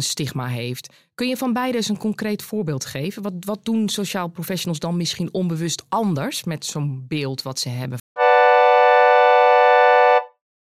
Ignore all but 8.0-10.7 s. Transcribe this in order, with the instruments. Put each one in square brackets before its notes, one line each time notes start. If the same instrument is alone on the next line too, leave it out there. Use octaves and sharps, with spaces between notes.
[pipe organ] B4 D5 F#5 A5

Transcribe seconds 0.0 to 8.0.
stigma heeft. Kun je van beide eens een concreet voorbeeld geven? Wat, wat doen sociaal professionals dan misschien onbewust anders met zo'n beeld wat ze hebben